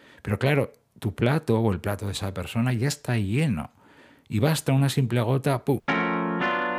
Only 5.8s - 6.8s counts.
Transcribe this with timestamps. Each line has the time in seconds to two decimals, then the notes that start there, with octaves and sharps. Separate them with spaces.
5.88 F3 A3 C#4 F#4 A#4
6.40 F#3 B3 D4 F4